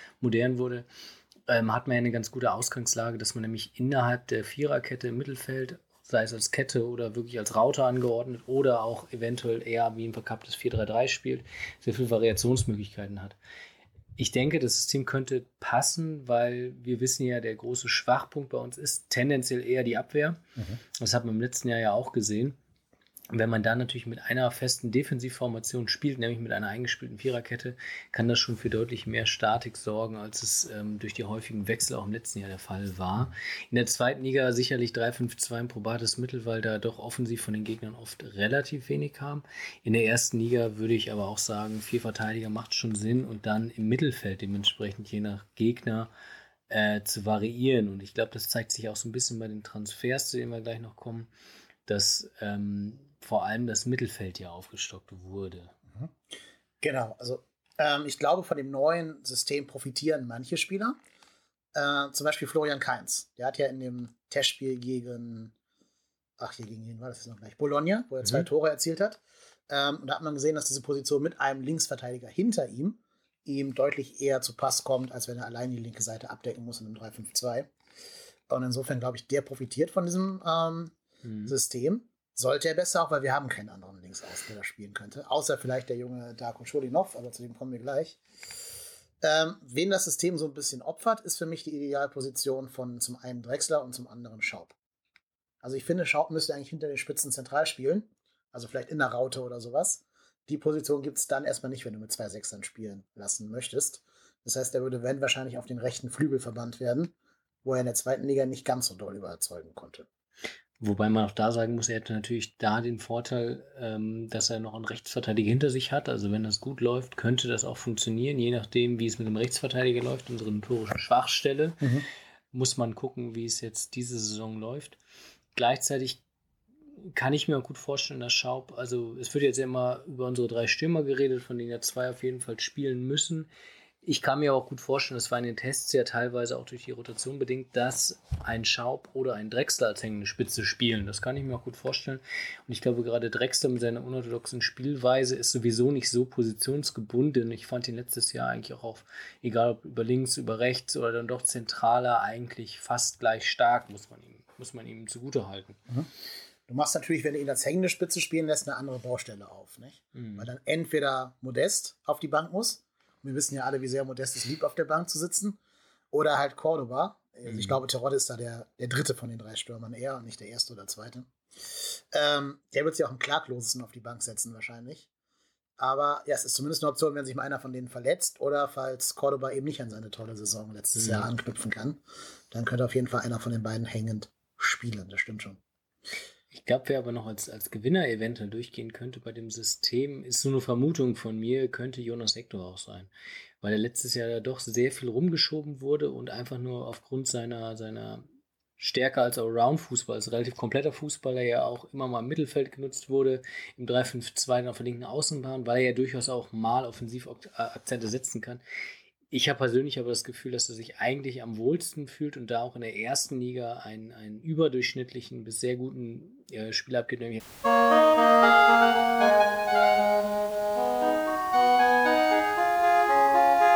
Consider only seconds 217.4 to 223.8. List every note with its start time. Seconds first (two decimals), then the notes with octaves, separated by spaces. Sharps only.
217.64 A#3 C#5
217.90 D#4 D#5
218.17 A#3 D#5
218.42 G#4 F5
218.68 A#3
218.81 F#5
218.94 A#3
219.20 G#3 G#5
219.40 G#5
219.46 G#3
219.58 G#5
219.67 F#5
219.71 G#3 F5
219.82 F#5
219.98 G#3
220.24 G#3
220.50 G#3
220.76 B3
221.01 D#4
221.27 F#4
221.53 B3 F#5
221.79 B3 G#5
222.05 D#4 F#5
222.31 G#4
222.57 F4
222.82 G#4
223.09 C#4
223.34 F4
223.60 G#4